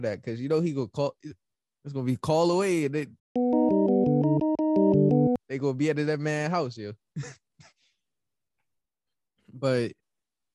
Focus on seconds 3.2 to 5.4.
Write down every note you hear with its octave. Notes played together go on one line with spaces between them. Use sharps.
B3
D#4
G3
B3
D3
D#4
D#4
D#4
G3
D3
B3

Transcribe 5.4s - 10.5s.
they gonna be at that man house, yo. but